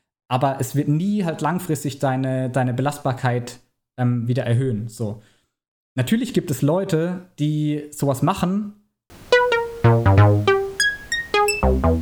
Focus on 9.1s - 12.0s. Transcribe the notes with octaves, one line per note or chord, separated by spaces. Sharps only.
B4
A#4
A#2
G2
G#2
G4
G#6
A#6
G#4
E7
C2
E2